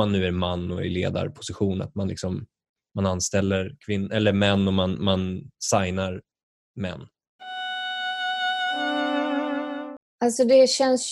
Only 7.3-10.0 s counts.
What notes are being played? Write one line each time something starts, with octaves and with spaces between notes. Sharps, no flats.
F#5
C4 D4